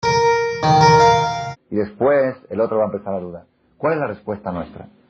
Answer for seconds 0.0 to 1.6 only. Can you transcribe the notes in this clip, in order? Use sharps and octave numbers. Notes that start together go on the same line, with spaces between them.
A#4
D#3
A#4
F5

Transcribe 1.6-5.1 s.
Y después el otro va a empezar a dudar. ¿Cuál es la respuesta nuestra?